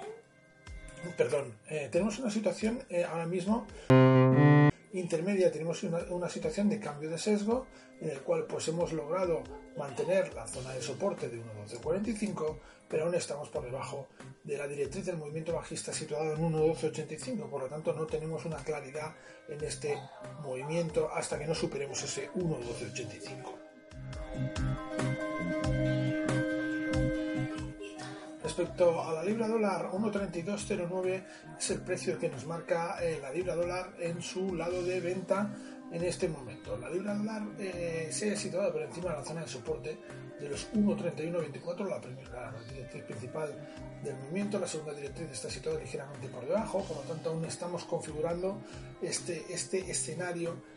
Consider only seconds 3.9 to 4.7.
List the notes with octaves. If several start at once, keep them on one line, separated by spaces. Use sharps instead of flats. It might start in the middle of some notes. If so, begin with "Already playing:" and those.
Already playing: C3
D3